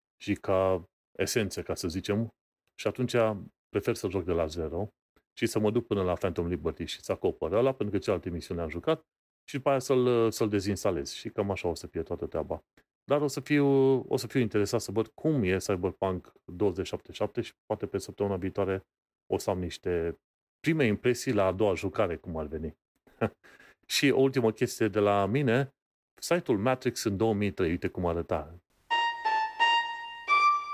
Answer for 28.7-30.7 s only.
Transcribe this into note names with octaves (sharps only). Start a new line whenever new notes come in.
A#5
A5
A#5
D6